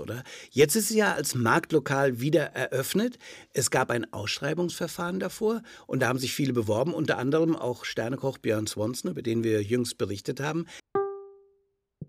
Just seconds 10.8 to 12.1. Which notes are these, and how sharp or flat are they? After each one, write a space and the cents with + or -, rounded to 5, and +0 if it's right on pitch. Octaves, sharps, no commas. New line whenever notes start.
G4 +15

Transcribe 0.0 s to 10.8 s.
oder? Jetzt ist es ja als Marktlokal wieder eröffnet. Es gab ein Ausschreibungsverfahren davor und da haben sich viele beworben, unter anderem auch Sternekoch Björn Swanson, über den wir jüngst berichtet haben.